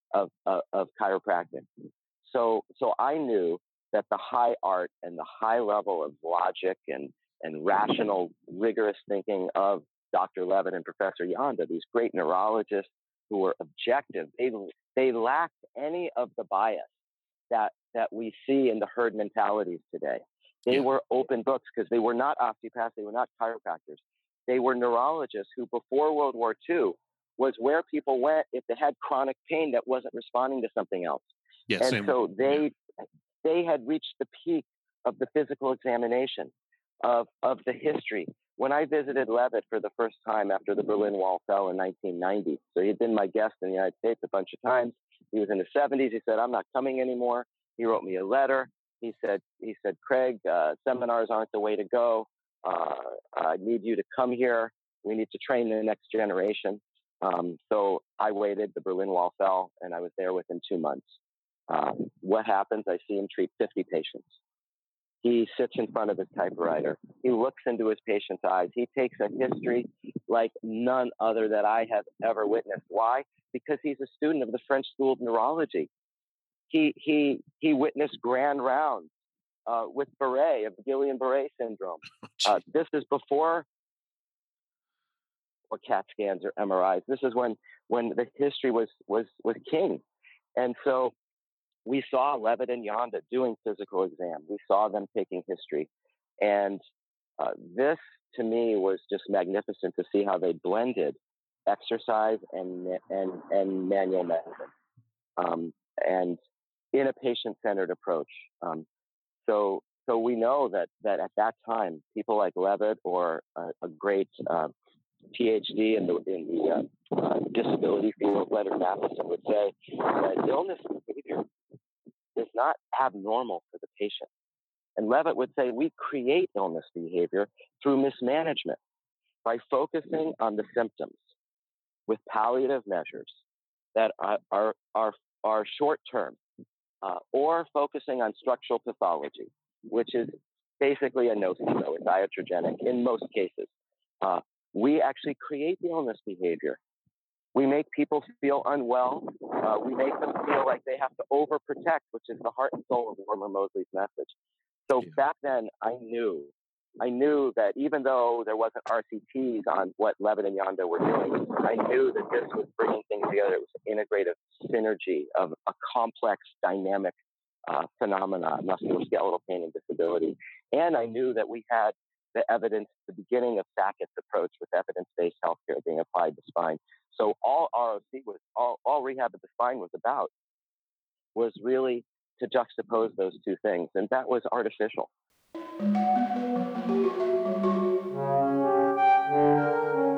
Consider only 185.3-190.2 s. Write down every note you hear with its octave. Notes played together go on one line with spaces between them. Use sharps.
E4
G#3
F#5
B3
B4
F#3
A#3
G4
F#4
E5
G3
F#4
C#3
C#4
G4
G5
D3
A#4
C#4